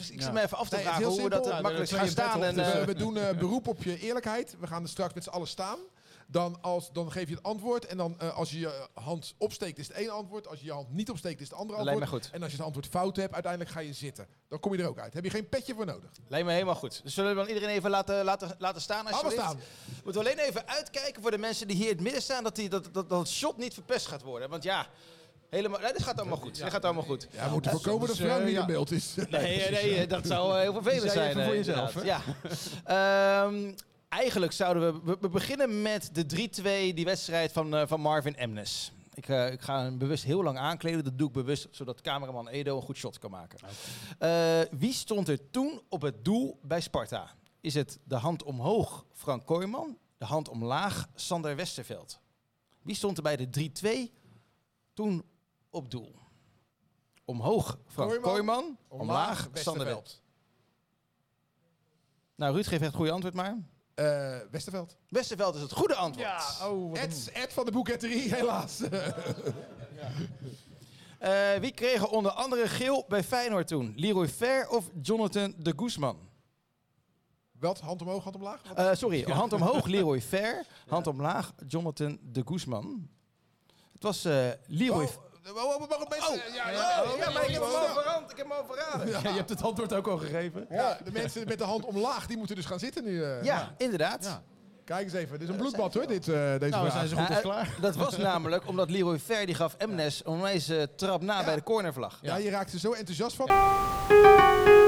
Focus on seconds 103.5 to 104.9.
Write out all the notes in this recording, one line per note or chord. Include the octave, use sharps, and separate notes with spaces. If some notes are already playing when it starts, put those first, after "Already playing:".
Already playing: G4
G#4
G4
F#4
G#4